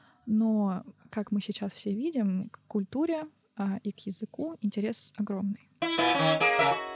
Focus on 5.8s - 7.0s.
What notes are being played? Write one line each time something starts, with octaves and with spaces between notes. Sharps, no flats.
E4
A#2 B3 E4
D#3 C#4
A#3 G#4
C#3 A#4 E5
F#4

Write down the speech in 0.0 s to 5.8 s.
но, как мы сейчас все видим, к культуре а, и к языку интерес огромный.